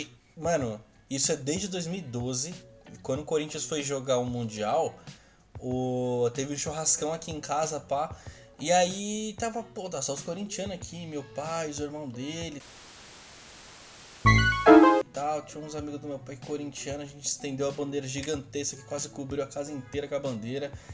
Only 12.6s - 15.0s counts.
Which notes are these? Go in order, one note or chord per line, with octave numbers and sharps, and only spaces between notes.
A1 C#6 B6 C7
F#6
C#6
D#4 E4 A4 E5 F5 G#5
G#4 C5